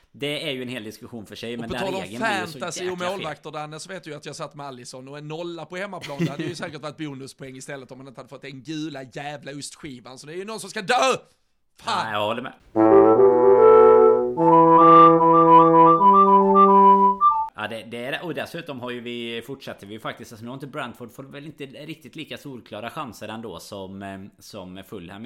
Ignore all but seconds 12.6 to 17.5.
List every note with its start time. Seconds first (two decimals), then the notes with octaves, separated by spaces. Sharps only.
12.75 A2 E4
12.89 G4
13.03 A4
13.16 B2 G4
13.30 E4
13.43 G4
13.56 A4
14.38 E3 A5
14.51 B5
14.65 B5
14.78 E3 D6
15.19 E3 B5
15.33 D6
15.46 B5
15.59 D6
15.73 B5
15.86 D6
16.00 G3 B5
16.13 D6
16.26 B5
16.40 A5
16.54 D6
16.67 B5
17.21 D6
17.30 A5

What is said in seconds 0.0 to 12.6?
det är ju en hel diskussion för sig. Och men på tal om fantasy och målvakter Danne, så vet du ju att jag satt med Allison och en nolla på hemmaplan, det hade ju säkert varit bonuspoäng istället om man inte hade fått den gula jävla ostskivan. Så det är ju någon som ska dö! Fan! Ja, jag håller med.